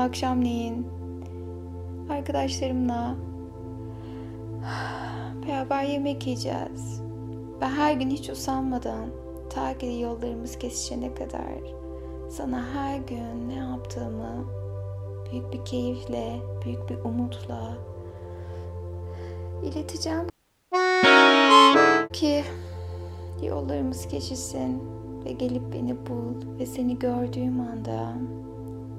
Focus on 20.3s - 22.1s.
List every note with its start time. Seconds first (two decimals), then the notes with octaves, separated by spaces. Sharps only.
20.73 F#4
21.04 C#4 D#4 E4 A#4
21.49 A4 C6
21.73 G#2 D3 E4